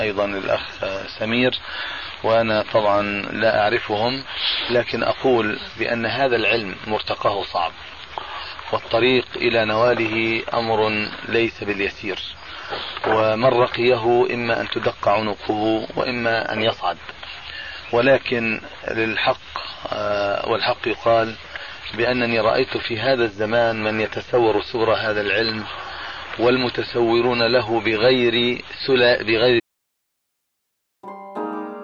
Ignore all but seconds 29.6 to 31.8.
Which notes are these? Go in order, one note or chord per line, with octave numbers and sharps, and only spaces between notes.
G3 C6
G3 G#3 A#3 D#4
D6